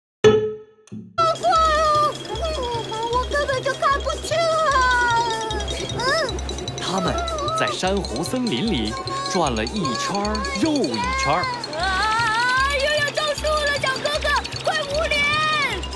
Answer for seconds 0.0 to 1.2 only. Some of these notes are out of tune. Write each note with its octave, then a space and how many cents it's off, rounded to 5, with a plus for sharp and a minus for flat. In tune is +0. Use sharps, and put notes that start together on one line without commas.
A4 -40